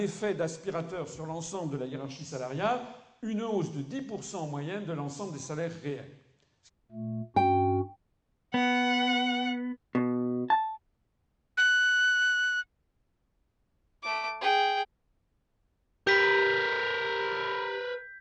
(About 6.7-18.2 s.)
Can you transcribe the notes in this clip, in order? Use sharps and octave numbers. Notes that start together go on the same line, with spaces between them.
A#2 A3
G2 C#4 F#4 G5
B3 F#5
B2
A5
F#6
A3 D6
G#4 G5
G4 A#4 B4 G6 B6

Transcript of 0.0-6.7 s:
effet d'aspirateur sur l'ensemble de la hiérarchie salariale, une hausse de 10% en moyenne de l'ensemble des salaires réels, ce